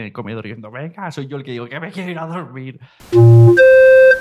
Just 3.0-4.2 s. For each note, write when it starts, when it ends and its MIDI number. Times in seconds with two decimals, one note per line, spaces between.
3.15 3.46 46
3.58 4.11 72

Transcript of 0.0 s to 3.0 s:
el comedor diciendo, venga, soy yo el que digo que me quiero ir a dormir.